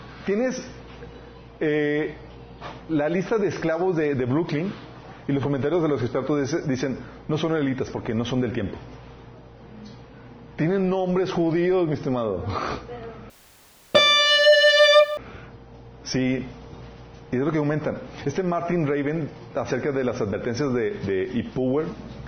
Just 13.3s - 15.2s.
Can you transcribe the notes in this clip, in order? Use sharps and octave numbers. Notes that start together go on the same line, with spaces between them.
D5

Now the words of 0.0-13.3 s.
tienes eh, la lista de esclavos de, de, Brooklyn y los comentarios de los expertos dicen, no son elitas porque no son del tiempo. Tienen nombres judíos, mi estimado.